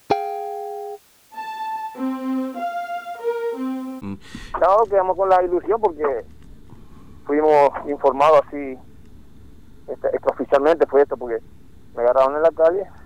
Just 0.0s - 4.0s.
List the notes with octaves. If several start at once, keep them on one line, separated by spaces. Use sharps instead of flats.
G#4 F5 G5
A5
C4
F5
A#4
C4